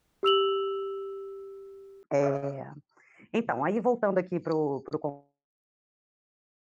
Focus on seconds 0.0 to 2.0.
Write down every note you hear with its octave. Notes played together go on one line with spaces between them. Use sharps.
G4 E6 F7 F#7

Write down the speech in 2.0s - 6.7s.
É... Então, aí voltando aqui para o